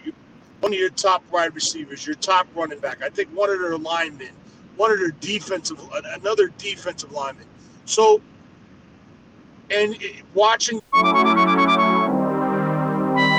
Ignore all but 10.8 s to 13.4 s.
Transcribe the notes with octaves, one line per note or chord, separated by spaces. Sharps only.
F#3 A3 C#4 E4 C#6
D6
C#6
D6
C#6
D6
C#6
D6
C#6
D#3 G3 C4
B5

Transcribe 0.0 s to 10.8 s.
you, one of your top wide receivers, your top running back. I think one of their linemen, one of their defensive, another defensive lineman. So, and it- watching